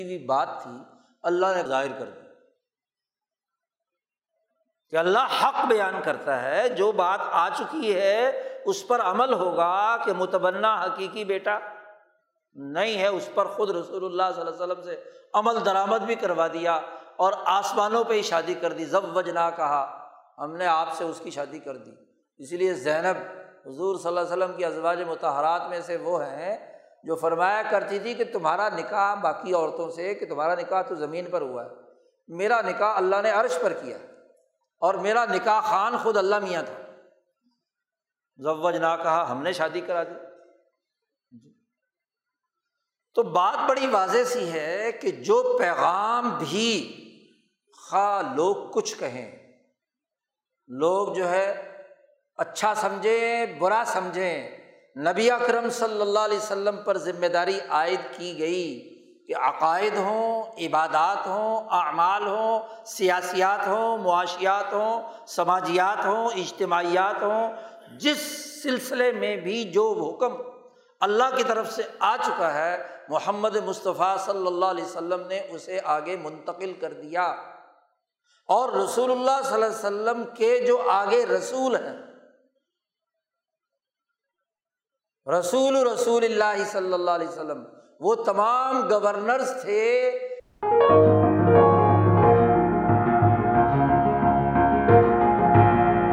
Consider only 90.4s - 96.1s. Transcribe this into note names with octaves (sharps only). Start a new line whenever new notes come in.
G#4
A#4
C#5
G#1 A#4 D#5
G#2
G#1
F3
A#4
G#1 G#4 C#5
G#2
G#4
G#1
F3
G#4
A#1 F4 A#4
A#2
A#1
G#3
A#1
A#2
A#1
G#3
C#2
C#3
C#2
G#3
C#2
C#3
C#2
G#3
A#1 F4 A#4
A#2 F4
G#3 G#4
F3 G#4
A#1 G#4
A#2
G#3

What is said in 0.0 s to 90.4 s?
ہوئی بات تھی۔ اللہ نے ظاہر کر دی۔ کہ اللہ حق بیان کرتا ہے۔ جو بات آ چکی ہے، اس پر عمل ہوگا کہ متبنا حقیقی بیٹا نہیں ہے، اس پر خود رسول اللہ صلی اللہ علیہ وسلم سے عمل درآمد بھی کروا دیا اور آسمانوں پہ ہی شادی کر دی ضب وجنا کہا۔ ہم نے آپ سے اس کی شادی کر دی۔ اسی لیے زینب، حضور صلی اللہ علیہ وسلم کی ازواج متحرات میں سے وہ ہیں جو فرمایا کرتی تھی کہ تمہارا نکاح باقی عورتوں سے، کہ تمہارا نکاح تو زمین پر ہوا ہے۔ میرا نکاح اللہ نے عرش پر کیا اور میرا نکاح خان خود اللہ میاں تھا۔ ضوج نہ کہا، ہم نے شادی کرا دی۔ تو بات بڑی واضح سی ہے کہ جو پیغام بھی خواہ لوگ کچھ کہیں، لوگ جو ہے اچھا سمجھیں، برا سمجھیں، نبی اکرم صلی اللہ علیہ وسلم پر ذمہ داری عائد کی گئی کہ عقائد ہوں، عبادات ہوں، اعمال ہوں، سیاسیات ہوں، معاشیات ہوں، سماجیات ہوں، اجتماعیات ہوں، جس سلسلے میں بھی جو حکم اللہ کی طرف سے آ چکا ہے، محمد مصطفیٰ صلی اللہ علیہ وسلم نے اسے آگے منتقل کر دیا۔ اور رسول اللہ صلی اللہ علیہ وسلم کے جو آگے رسول ہیں، رسول رسول اللہ صلی اللہ علیہ وسلم، وہ تمام گورنرس تھے